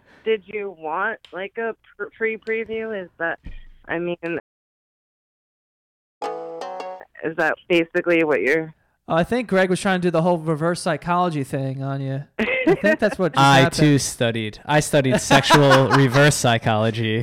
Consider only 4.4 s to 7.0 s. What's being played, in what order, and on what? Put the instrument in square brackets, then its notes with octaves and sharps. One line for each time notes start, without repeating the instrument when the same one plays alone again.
[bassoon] E3 [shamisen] A3 B3 G#5
[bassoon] F#3 [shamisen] C4
[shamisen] C#5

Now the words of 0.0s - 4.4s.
did you want like a pr- free preview? Is that I mean,